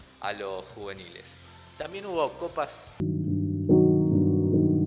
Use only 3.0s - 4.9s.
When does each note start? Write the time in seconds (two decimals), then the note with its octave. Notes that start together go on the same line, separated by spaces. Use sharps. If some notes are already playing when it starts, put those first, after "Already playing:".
Already playing: G2 D#3 F#3
3.27 G2
3.69 D#3 F#3
4.11 G2
4.53 D#3 F#3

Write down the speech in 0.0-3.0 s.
a los juveniles. También hubo copas